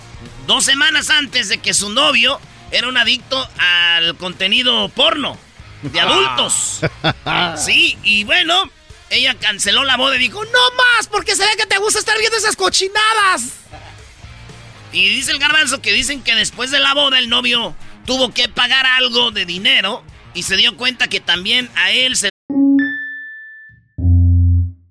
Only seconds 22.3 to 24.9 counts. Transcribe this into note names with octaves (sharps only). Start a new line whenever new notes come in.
C#4
A6
F2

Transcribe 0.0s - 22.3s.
dos semanas antes de que su novio era un adicto al contenido porno de adultos. Sí, y bueno, ella canceló la boda y dijo, no más, porque se ve que te gusta estar viendo esas cochinadas. Y dice el garbanzo que dicen que después de la boda el novio tuvo que pagar algo de dinero y se dio cuenta que también a él se